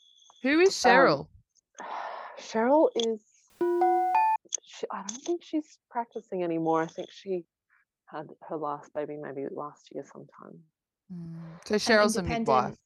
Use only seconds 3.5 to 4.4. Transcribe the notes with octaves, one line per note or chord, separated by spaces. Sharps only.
F4
F#5
A5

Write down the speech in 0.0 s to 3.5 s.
Who is Um, Cheryl? Cheryl is.